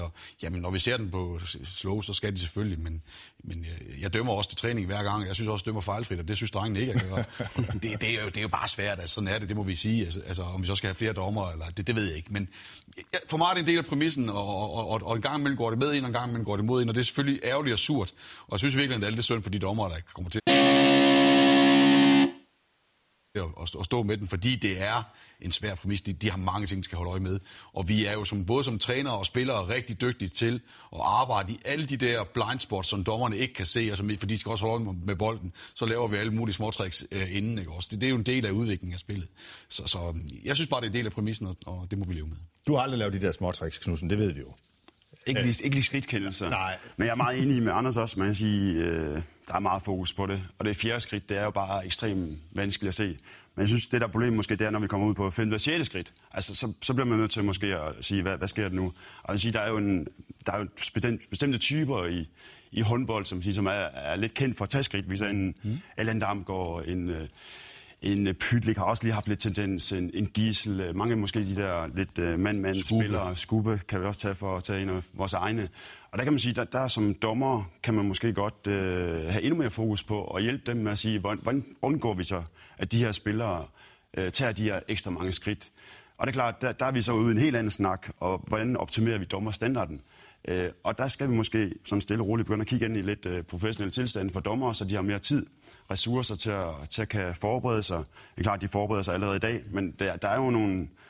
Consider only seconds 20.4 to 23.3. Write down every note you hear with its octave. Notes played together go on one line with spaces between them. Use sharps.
C#4 F4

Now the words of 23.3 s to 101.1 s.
at, at stå med den, fordi det er en svær præmis. De, de har mange ting, de skal holde øje med. Og vi er jo som, både som trænere og spillere rigtig dygtige til at arbejde i alle de der blind spots, som dommerne ikke kan se, og som, fordi de skal også holde øje med bolden. Så laver vi alle mulige småtricks øh, inden. Ikke? Også. Det, det er jo en del af udviklingen af spillet. Så, så jeg synes bare, det er en del af præmissen, og, og det må vi leve med. Du har aldrig lavet de der småtricks, Knudsen, det ved vi jo. Ikke lige, ikke lige skridtkendelser. Nej. Men jeg er meget enig med Anders også. Man kan sige, øh, der er meget fokus på det. Og det fjerde skridt, det er jo bare ekstremt vanskeligt at se. Men jeg synes, det der problem måske, det er, når vi kommer ud på 5. og 6. skridt. Altså, så, så bliver man nødt til måske at sige, hvad, hvad sker der nu? Og jeg sige, der er jo, en, der er jo bestemt, bestemte typer i, i håndbold, som, siger, som er, er lidt kendt for at tage skridt. Vi en mm. Allan Damgaard, en... Øh, en øh, Pytlik har også lige haft lidt tendens, en, en Gisel, øh, mange måske de der lidt uh, mand-mand-spillere, Skube kan vi også tage for at tage en af vores egne. Og der kan man sige, der, der som dommer kan man måske godt uh, have endnu mere fokus på og hjælpe dem med at sige, hvordan, undgår vi så, at de her spillere uh, tager de her ekstra mange skridt. Og det er klart, der, der er vi så ude i en helt anden snak, og hvordan optimerer vi dommerstandarden. Uh, og der skal vi måske sådan stille og roligt begynde at kigge ind i lidt uh, professionelle tilstand for dommer, så de har mere tid ressourcer til at, til at kan forberede sig. Det er klart, de forbereder sig allerede i dag, men der, der er jo nogle